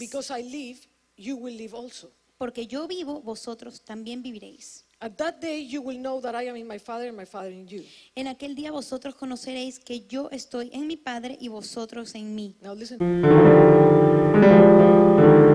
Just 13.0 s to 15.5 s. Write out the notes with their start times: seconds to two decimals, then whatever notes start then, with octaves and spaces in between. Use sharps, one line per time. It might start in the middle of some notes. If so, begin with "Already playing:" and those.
Already playing: F3
13.23 D3
13.30 D#3
13.37 F3
13.45 G3
14.34 G#3
14.42 G3
14.50 F3
14.58 G3
14.79 F3
15.18 D3
15.24 D#3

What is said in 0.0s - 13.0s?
Because I live, you will live also. Porque yo vivo, vosotros también viviréis. At that day, you will know that I am in my Father and my Father in you. En aquel día vosotros conoceréis que yo estoy en mi Padre y vosotros en mí. Now listen